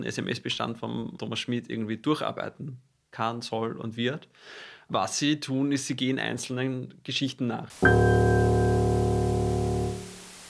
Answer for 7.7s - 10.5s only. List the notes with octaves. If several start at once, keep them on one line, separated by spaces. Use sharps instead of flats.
D1 G6